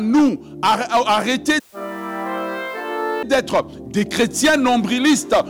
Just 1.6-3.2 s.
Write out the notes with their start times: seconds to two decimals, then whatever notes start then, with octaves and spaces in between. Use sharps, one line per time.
1.75 G3 A#3 E4 G4 D5
2.25 C5
2.75 A#3 D4 F4 A4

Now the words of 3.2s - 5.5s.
d'être des chrétiens nombrilistes,